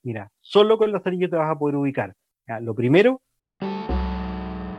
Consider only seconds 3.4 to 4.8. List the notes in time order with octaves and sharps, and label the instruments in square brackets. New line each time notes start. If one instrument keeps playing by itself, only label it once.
[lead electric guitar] D2 A4 [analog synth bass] G3
[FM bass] C2 [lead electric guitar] G#2 A4 [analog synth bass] F#3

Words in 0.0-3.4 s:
mira, solo con el Lazarillo te vas a poder ubicar. Lo primero